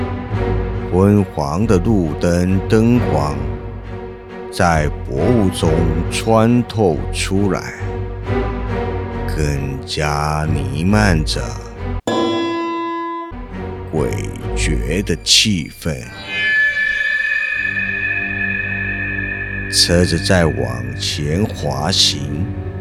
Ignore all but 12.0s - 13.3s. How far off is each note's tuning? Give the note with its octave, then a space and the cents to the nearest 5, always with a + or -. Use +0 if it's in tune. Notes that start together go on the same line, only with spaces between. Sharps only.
E4 +35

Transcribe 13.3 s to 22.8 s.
诡谲的气氛。车子在往前滑行。